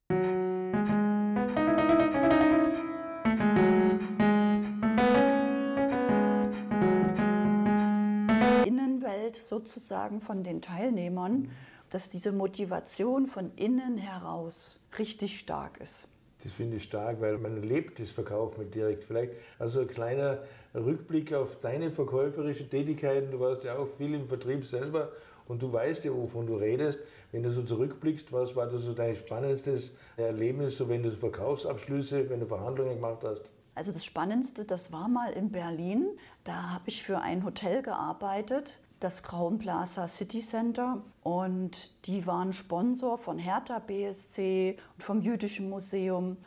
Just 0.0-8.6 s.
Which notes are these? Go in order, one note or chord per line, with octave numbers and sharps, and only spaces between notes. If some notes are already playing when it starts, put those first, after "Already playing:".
F#3
G#3
G#3
B3
D#4
E4
D#4
E4
D#4
C#4
E4
D#4
D#4
E4
A3
G#3
F#3
G#3
A3
B3
C#4
C#4
B3
G#3
G#3
F#3
F#3
G#3
G#3
G#3
A3
B3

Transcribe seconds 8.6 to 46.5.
Innenwelt sozusagen von den Teilnehmern, dass diese Motivation von innen heraus richtig stark ist. Das finde ich stark, weil man lebt das Verkaufen mit direkt. Vielleicht also ein kleiner Rückblick auf deine verkäuferische Tätigkeiten. Du warst ja auch viel im Vertrieb selber und du weißt ja, wovon du redest. Wenn du so zurückblickst, was war das so dein spannendstes Erlebnis, so wenn du Verkaufsabschlüsse, wenn du Verhandlungen gemacht hast? Also das Spannendste, das war mal in Berlin. Da habe ich für ein Hotel gearbeitet das Grauen Plaza City Center und die waren Sponsor von Hertha BSC und vom Jüdischen Museum.